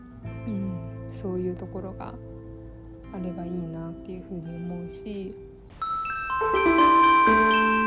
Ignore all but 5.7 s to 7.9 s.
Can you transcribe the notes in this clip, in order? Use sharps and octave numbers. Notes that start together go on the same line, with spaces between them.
E6
G6 E7
C6
A4
G4 G6 D7 G7
E4
D4 C6
G6 D7 G7
A3 G6
E7 G7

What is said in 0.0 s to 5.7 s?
うん、そういうところがあればいいなっていうふうに思うし